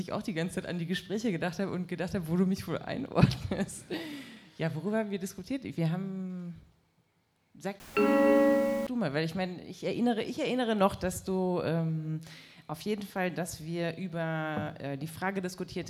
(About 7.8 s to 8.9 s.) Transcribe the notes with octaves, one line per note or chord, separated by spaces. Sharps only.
G#3 A#3 B3 C#4 D4 G#4